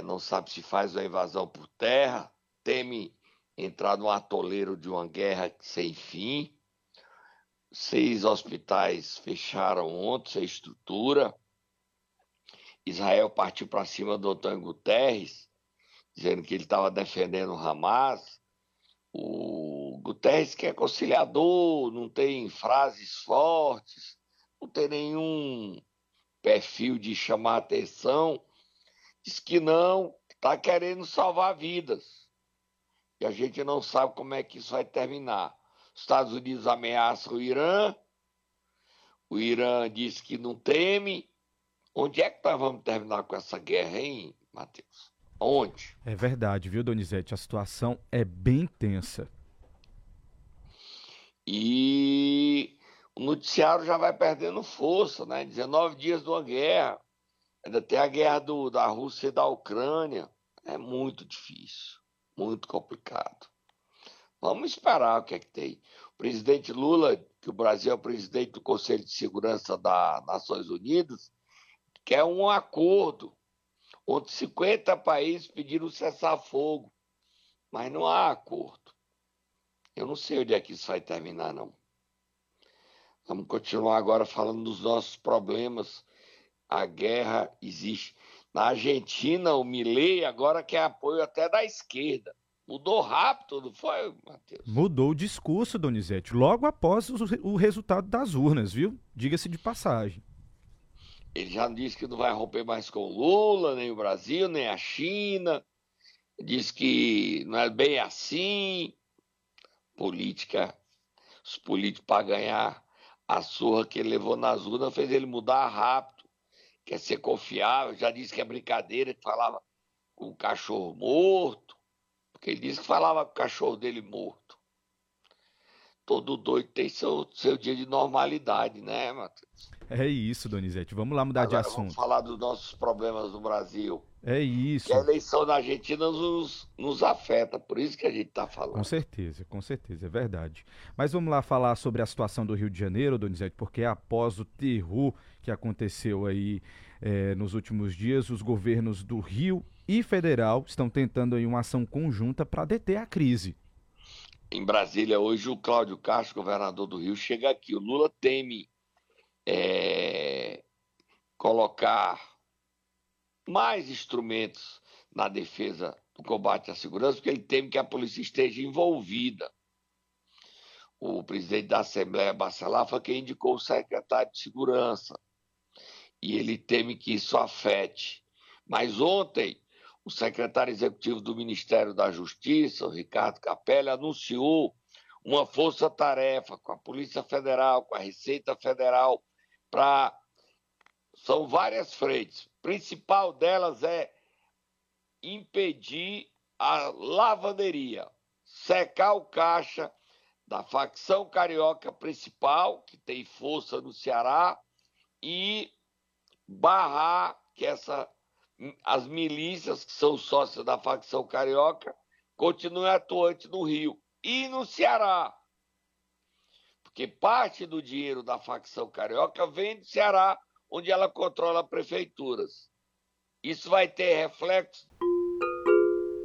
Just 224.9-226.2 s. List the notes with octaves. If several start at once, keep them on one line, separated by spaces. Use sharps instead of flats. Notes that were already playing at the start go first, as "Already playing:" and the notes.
F4
A4 B4
F4 G#4 B4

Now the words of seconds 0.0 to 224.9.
não sabe se faz uma invasão por terra, teme entrar num atoleiro de uma guerra sem fim. Seis hospitais fecharam ontem, sem estrutura. Israel partiu para cima do Antônio Guterres, dizendo que ele estava defendendo o Hamas. O Guterres que é conciliador, não tem frases fortes, não tem nenhum perfil de chamar atenção, diz que não, está querendo salvar vidas. E a gente não sabe como é que isso vai terminar. Os Estados Unidos ameaçam o Irã, o Irã diz que não teme. Onde é que nós vamos terminar com essa guerra, hein, Matheus? Onde? É verdade, viu, Donizete? A situação é bem tensa. E o noticiário já vai perdendo força, né? 19 dias de uma guerra. Ainda tem a guerra do, da Rússia e da Ucrânia. É muito difícil, muito complicado. Vamos esperar o que é que tem. O presidente Lula, que o Brasil é o presidente do Conselho de Segurança das Nações Unidas, quer um acordo onde 50 países pediram cessar-fogo, mas não há acordo. Eu não sei onde é que isso vai terminar, não. Vamos continuar agora falando dos nossos problemas. A guerra existe. Na Argentina, o Milei agora quer apoio até da esquerda. Mudou rápido, não foi, Matheus? Mudou o discurso, Donizete, logo após o, o resultado das urnas, viu? Diga-se de passagem. Ele já disse que não vai romper mais com o Lula, nem o Brasil, nem a China. Diz que não é bem assim. Política, os políticos para ganhar a surra que ele levou nas urnas fez ele mudar rápido, quer ser confiável, já disse que é brincadeira, que falava com o cachorro morto, porque ele disse que falava com o cachorro dele morto. Todo doido tem seu, seu dia de normalidade, né, Matheus? É isso, Donizete. Vamos lá mudar Agora de assunto. Vamos falar dos nossos problemas no Brasil. É isso. Que a eleição na Argentina nos, nos afeta, por isso que a gente está falando. Com certeza, com certeza, é verdade. Mas vamos lá falar sobre a situação do Rio de Janeiro, Donizete, porque após o terror que aconteceu aí é, nos últimos dias, os governos do Rio e Federal estão tentando aí uma ação conjunta para deter a crise. Em Brasília, hoje, o Cláudio Castro, governador do Rio, chega aqui. O Lula teme é, colocar mais instrumentos na defesa do combate à segurança, porque ele teme que a polícia esteja envolvida. O presidente da Assembleia, Bacelar, foi quem indicou o secretário de Segurança. E ele teme que isso afete. Mas ontem, o secretário executivo do Ministério da Justiça, o Ricardo Capelli, anunciou uma força-tarefa com a Polícia Federal, com a Receita Federal, para. São várias frentes principal delas é impedir a lavanderia, secar o caixa da facção carioca principal, que tem força no Ceará, e barrar que essa, as milícias, que são sócias da facção carioca, continuem atuantes no Rio e no Ceará. Porque parte do dinheiro da facção carioca vem do Ceará onde ela controla prefeituras. Isso vai ter reflexo